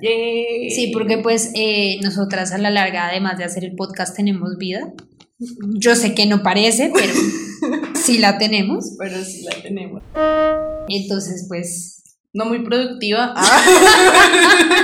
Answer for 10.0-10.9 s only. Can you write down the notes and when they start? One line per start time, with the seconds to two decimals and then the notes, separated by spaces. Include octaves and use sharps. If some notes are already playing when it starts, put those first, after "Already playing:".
10.16 D#4